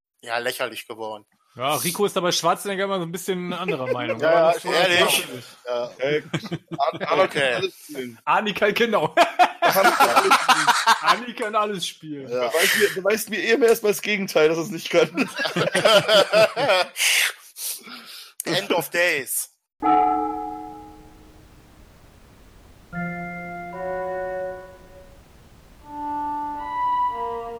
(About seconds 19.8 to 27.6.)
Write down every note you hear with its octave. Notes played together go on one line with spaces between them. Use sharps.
D#4 A4 F#5 G#5 E6
F3 F5 F6 A6
F#4 C#5 B5
D4
B5
A#3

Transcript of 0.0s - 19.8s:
ja lächerlich geworden. Ja, Rico ist aber Schwarzenegger immer so ein bisschen anderer Meinung. Ja, ja, ehrlich? ja. Okay. spielen. Anika, genau. Anni kann alles spielen. Ja. Du, weißt mir, du weißt mir eben erstmal das Gegenteil, dass es nicht kann. End of Days.